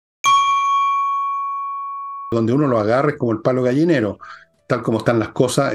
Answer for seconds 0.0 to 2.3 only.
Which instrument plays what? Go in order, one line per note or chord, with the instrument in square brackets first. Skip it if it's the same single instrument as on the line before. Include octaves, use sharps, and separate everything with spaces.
[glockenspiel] C#6 D7